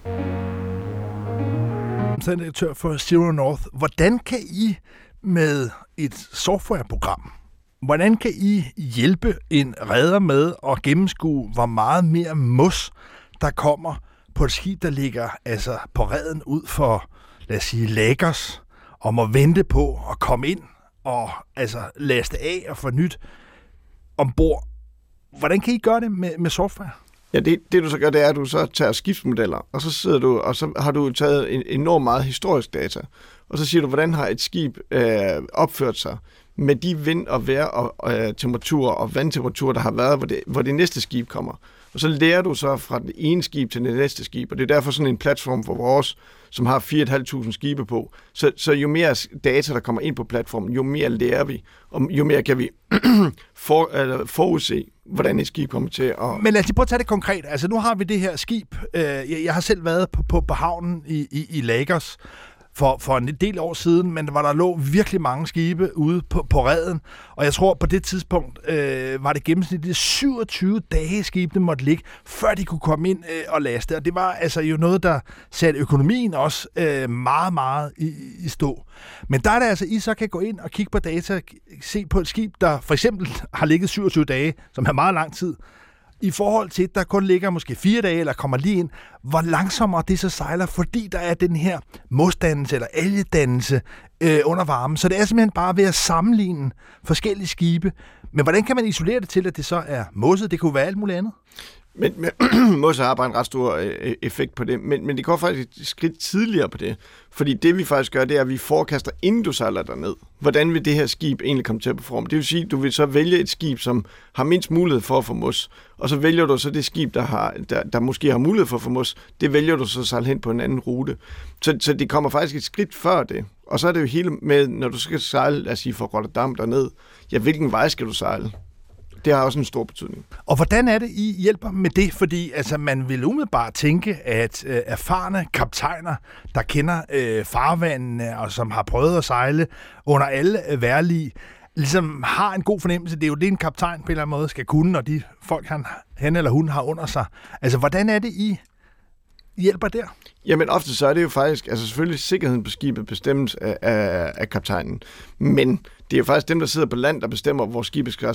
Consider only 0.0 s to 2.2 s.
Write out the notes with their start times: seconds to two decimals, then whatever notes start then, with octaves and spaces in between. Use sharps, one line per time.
0.05 F#2 A#3
0.18 C#4
0.30 A#3
0.79 G#2
1.26 A#3
1.39 C#4
1.53 A#2 D#4
1.71 G#4
1.89 F#4
1.99 G#3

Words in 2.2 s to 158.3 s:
direktør for Zero North, hvordan kan I med et softwareprogram, hvordan kan I hjælpe en redder med at gennemskue, hvor meget mere mos, der kommer på et skib, der ligger altså på redden ud for, lad os sige, lækkers, og må vente på at komme ind og altså laste af og få nyt ombord. Hvordan kan I gøre det med, med software? Ja, det, det du så gør, det er, at du så tager skibsmodeller, og så sidder du, og så har du taget en, enormt meget historisk data, og så siger du, hvordan har et skib øh, opført sig med de vind og vejr og øh, temperaturer og vandtemperaturer, der har været, hvor det, hvor det næste skib kommer. Og så lærer du så fra det ene skib til det næste skib, og det er derfor sådan en platform for vores, som har 4.500 skibe på. Så, så jo mere data, der kommer ind på platformen, jo mere lærer vi, og jo mere kan vi for, eller forudse, hvordan et skib kommer til at... Men lad os lige prøve at tage det konkret. Altså, nu har vi det her skib. Øh, jeg, jeg har selv været på, på, på havnen i, i, i Lagos, for, for en del år siden, men var der lå virkelig mange skibe ude på, på redden, og jeg tror på det tidspunkt øh, var det gennemsnitligt 27 dage skibene måtte ligge, før de kunne komme ind øh, og laste, og det var altså jo noget, der satte økonomien også øh, meget, meget i, i stå. Men der er det altså, I så kan gå ind og kigge på data, se på et skib, der for eksempel har ligget 27 dage, som er meget lang tid, i forhold til, der kun ligger måske fire dage, eller kommer lige ind, hvor langsommere det så sejler, fordi der er den her modsdannelse eller algedannelse øh, under varmen. Så det er simpelthen bare ved at sammenligne forskellige skibe. Men hvordan kan man isolere det til, at det så er mosset? Det kunne være alt muligt andet. Men, men Mosse har bare en ret stor øh, øh, effekt på det, men, men det går faktisk et skridt tidligere på det. Fordi det vi faktisk gør, det er, at vi forkaster, inden du sejler derned. Hvordan vil det her skib egentlig komme til at performe? Det vil sige, at du vil så vælge et skib, som har mindst mulighed for at få mos, og så vælger du så det skib, der, har, der, der måske har mulighed for at få mos, det vælger du så at sejle hen på en anden rute. Så, så det kommer faktisk et skridt før det. Og så er det jo hele med, når du skal sejle, lad os sige, fra Rotterdam derned, ja, hvilken vej skal du sejle? Det har også en stor betydning. Og hvordan er det, I hjælper med det? Fordi altså, man vil umiddelbart tænke, at øh, erfarne kaptajner, der kender øh, farvandene og som har prøvet at sejle under alle øh, værlige, ligesom har en god fornemmelse. Det er jo det, en kaptajn på en eller anden måde skal kunne, når de folk, han, han eller hun har under sig. Altså, hvordan er det, I hjælper der? Jamen ofte så er det jo faktisk, altså selvfølgelig sikkerheden på skibet bestemmes af, af, af kaptajnen, men det er jo faktisk dem, der sidder på land, der bestemmer, hvor skibet skal